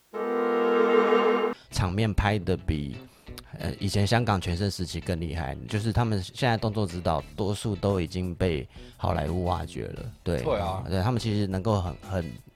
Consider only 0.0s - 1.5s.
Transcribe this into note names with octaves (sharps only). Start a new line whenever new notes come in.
G#3 B3 F4 G4 A4 A#4